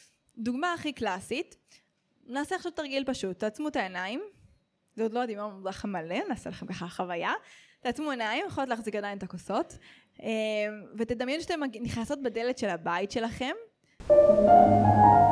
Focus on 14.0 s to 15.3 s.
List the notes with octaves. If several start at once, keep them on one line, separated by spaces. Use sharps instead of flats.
F4 D5
G#3 D#5
G#3 F5
F#5
G#2
F#5
G#3 G#5
F#5
D#3 A#5
F5